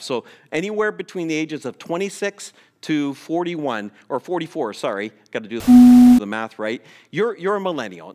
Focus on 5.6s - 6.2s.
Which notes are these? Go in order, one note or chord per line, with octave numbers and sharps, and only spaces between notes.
B3